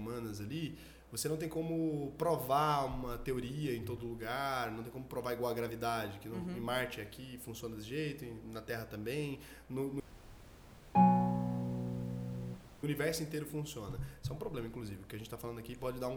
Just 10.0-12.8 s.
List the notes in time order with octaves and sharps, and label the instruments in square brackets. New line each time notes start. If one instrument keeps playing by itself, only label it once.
[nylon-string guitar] B2 F#3 G#5